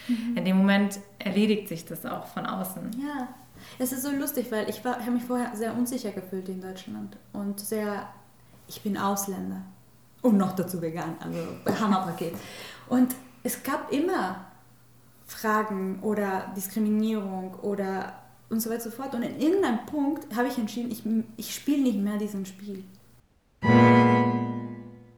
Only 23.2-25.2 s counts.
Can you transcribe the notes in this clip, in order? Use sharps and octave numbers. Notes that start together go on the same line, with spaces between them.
A#2 G#3 B3 B5